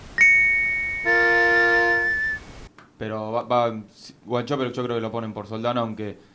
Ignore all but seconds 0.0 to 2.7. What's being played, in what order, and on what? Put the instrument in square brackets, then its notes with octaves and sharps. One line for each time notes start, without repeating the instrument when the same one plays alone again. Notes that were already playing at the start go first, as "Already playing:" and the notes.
[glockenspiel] A#6 C#7
[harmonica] F4 A#4 [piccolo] A6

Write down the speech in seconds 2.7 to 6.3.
pero va, va- Guanchope yo creo que lo ponen por Soldano, aunque